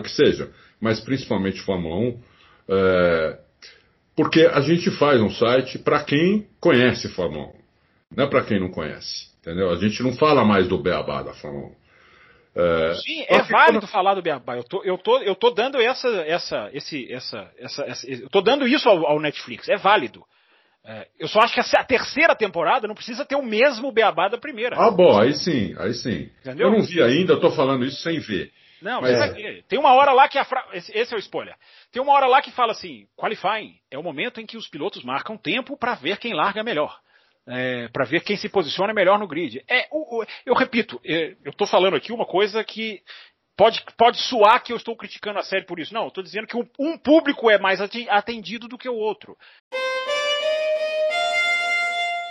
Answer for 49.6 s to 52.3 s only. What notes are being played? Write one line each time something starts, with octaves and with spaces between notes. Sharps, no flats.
C5
D5
D#5
D#5
F5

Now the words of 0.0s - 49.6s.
o que seja mas principalmente Fórmula 1, é, porque a gente faz um site para quem conhece Fórmula 1, não é para quem não conhece, entendeu? A gente não fala mais do beabá da Fórmula 1. É, Sim, é válido falar do beabá. Eu tô, eu tô, eu tô dando essa, essa, esse, essa, essa, essa eu tô dando isso ao, ao Netflix. É válido. É, eu só acho que a, a, terceira temporada não precisa ter o mesmo beabá da primeira. Ah, bom, aí sim, aí sim. Entendeu? Eu não vi ainda, eu tô falando isso sem ver. Não, mas é. Tem uma hora lá que a fra... esse, esse, é o spoiler. Tem uma hora lá que fala assim: qualifying é o momento em que os pilotos marcam tempo para ver quem larga melhor. É, para ver quem se posiciona melhor no grid. É, o, eu repito, é, eu estou falando aqui uma coisa que pode, pode soar que eu estou criticando a série por isso. Não, eu estou dizendo que um público é mais atendido do que o outro.